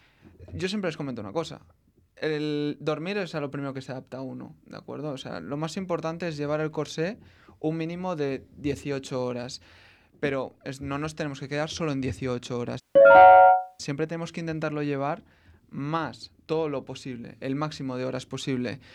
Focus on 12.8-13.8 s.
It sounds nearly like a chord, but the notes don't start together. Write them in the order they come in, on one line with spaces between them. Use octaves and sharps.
C#5 E5 F6 A#5 F#5